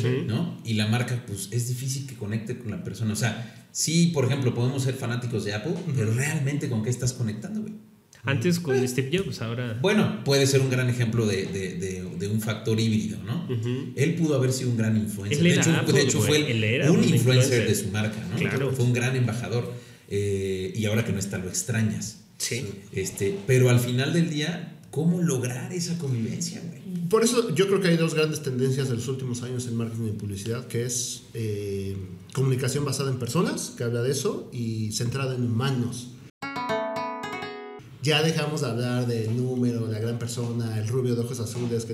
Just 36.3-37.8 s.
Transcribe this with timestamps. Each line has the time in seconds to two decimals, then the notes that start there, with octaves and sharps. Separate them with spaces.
36.42 C#4
36.56 B3
36.69 A3
36.96 B3
37.23 G#4
37.33 F#4
37.42 G#4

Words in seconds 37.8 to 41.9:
Ya dejamos de hablar del número, la gran persona, el rubio de ojos azules que